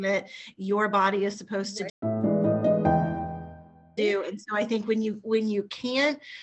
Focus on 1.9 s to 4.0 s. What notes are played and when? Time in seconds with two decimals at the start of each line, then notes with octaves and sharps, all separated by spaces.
2.02 A2 E5
2.23 E3 G#3 D5
2.44 A2 D#5
2.64 E3 G#3 D#5
2.85 E2 G5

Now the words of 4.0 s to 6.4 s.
do and so i think when you when you can't